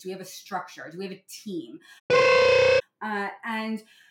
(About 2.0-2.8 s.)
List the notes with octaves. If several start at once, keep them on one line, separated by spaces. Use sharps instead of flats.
B4 C5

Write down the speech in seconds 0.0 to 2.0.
Do we have a structure? Do we have a team?